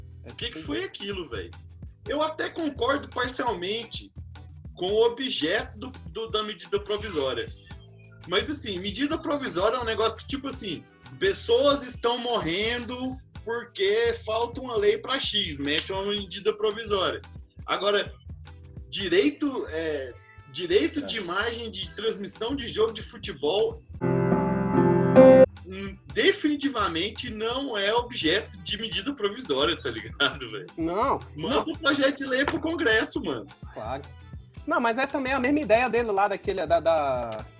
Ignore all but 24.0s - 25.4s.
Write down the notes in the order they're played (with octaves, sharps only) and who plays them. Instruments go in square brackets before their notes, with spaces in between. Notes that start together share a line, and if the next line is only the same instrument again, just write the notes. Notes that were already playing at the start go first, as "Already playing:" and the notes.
Already playing: [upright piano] C2 C3 F3
C2
C3 F3
[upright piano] C2 [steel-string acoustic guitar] C4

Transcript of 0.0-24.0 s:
O que, que foi aquilo, velho? Eu até concordo parcialmente com o objeto do, do- da medida provisória. Mas assim, medida provisória é um negócio que, tipo assim, pessoas estão morrendo porque falta uma lei para X, mete uma medida provisória. Agora, direito, é, direito de imagem de transmissão de jogo de futebol